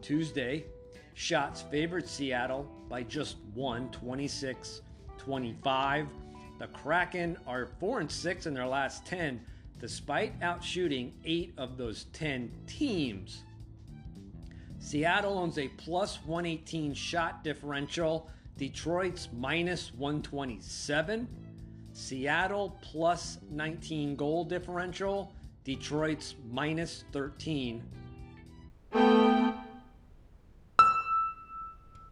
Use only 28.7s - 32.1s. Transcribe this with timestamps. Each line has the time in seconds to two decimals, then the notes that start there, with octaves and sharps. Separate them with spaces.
28.94 A3 B3 G5
30.79 E6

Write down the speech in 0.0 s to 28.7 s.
Tuesday. Shots favored Seattle by just one, 26 25. The Kraken are 4 and 6 in their last 10 despite outshooting eight of those 10 teams. Seattle owns a plus 118 shot differential, Detroit's minus 127. Seattle plus 19 goal differential, Detroit's minus 13.